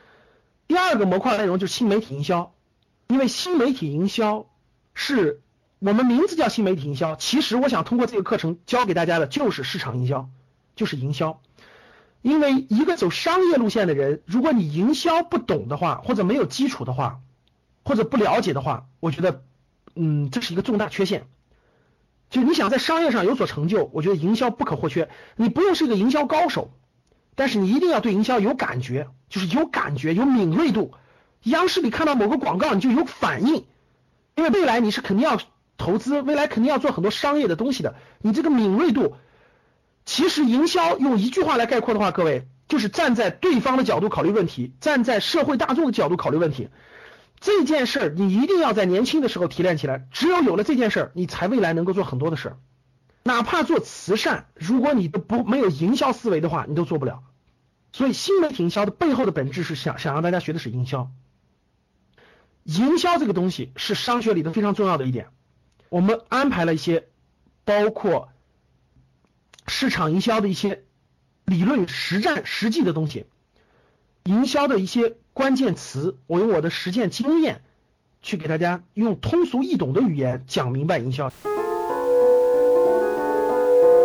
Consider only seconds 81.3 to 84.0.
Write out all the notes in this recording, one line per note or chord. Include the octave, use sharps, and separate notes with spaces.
G#4
F4 A4
C#4 B4
B3
D4
F4
A3 F#4
F#4
G#4
D4 F#4
A4
G#4
B3 F5
F3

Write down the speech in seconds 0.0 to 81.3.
第二个模块内容就是新媒体营销。因为新媒体营销是我们名字叫新媒体营销，其实我想通过这个课程教给大家的就是市场营销，就是营销。因为一个走商业路线的人，如果你营销不懂的话，或者没有基础的话，或者不了解的话，我觉得，嗯，这是一个重大缺陷。就你想在商业上有所成就，我觉得营销不可或缺。你不用是一个营销高手，但是你一定要对营销有感觉，就是有感觉，有敏锐度。央视里看到某个广告，你就有反应，因为未来你是肯定要投资，未来肯定要做很多商业的东西的。你这个敏锐度，其实营销用一句话来概括的话，各位就是站在对方的角度考虑问题，站在社会大众的角度考虑问题。这件事儿你一定要在年轻的时候提炼起来，只有有了这件事儿，你才未来能够做很多的事儿。哪怕做慈善，如果你都不没有营销思维的话，你都做不了。所以新媒体营销的背后的本质是想想让大家学的是营销。营销这个东西是商学里的非常重要的一点，我们安排了一些包括市场营销的一些理论、实战、实际的东西，营销的一些关键词，我用我的实践经验去给大家用通俗易懂的语言讲明白营销。